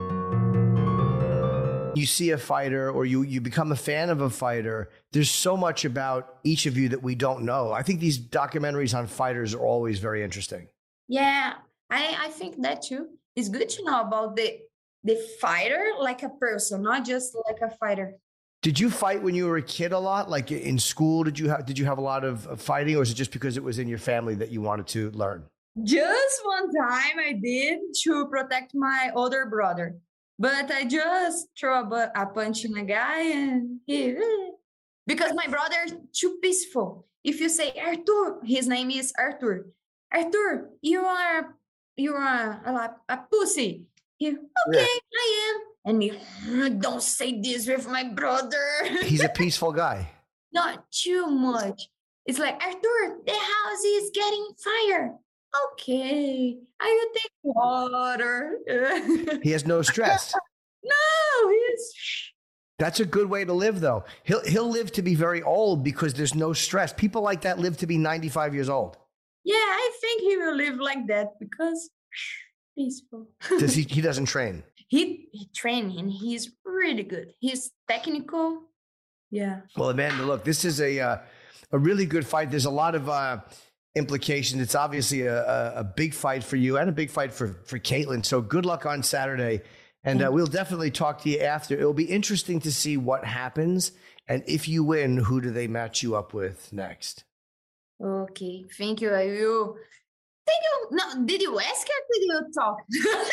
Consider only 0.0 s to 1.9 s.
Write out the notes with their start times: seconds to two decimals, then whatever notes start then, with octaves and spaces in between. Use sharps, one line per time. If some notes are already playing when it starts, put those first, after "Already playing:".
Already playing: F#2 B3 C#6
0.09 F#3
0.32 A#2
0.54 A#2
0.76 D2 C6
0.87 C#6
0.98 C3 D6
1.09 F6
1.20 F#1 E6
1.32 F6
1.42 G3 D6
1.53 D#6
1.64 C#3 E6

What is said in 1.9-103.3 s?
you see a fighter or you, you become a fan of a fighter. There's so much about each of you that we don't know. I think these documentaries on fighters are always very interesting. yeah. I I think that too. It's good to know about the the fighter like a person, not just like a fighter. Did you fight when you were a kid a lot? Like in school, did you have did you have a lot of of fighting, or is it just because it was in your family that you wanted to learn? Just one time I did to protect my older brother, but I just throw a, a punch in a guy and he because my brother is too peaceful. If you say Arthur, his name is Arthur. Arthur, you are you are a, a pussy. He, okay, I am. And me, don't say this with my brother. He's a peaceful guy. Not too much. It's like Arthur, the house is getting fire. Okay, I will take water. He has no stress. no, he's That's a good way to live, though. He'll he'll live to be very old because there's no stress. People like that live to be 95 years old. yeah. I think he will live like that because peaceful. Does he? He doesn't train. he he training. He's really good. He's technical. Yeah. Well, Amanda, look, this is a uh, a really good fight. There's a lot of uh, implications. It's obviously a, a, big fight for you and a big fight for for Caitlin. So good luck on Saturday, and uh, we'll definitely talk to you after. It'll be interesting to see what happens, and if you win, who do they match you up with next? Okay. Thank you. I will. Thank you. No, did you ask or did you talk?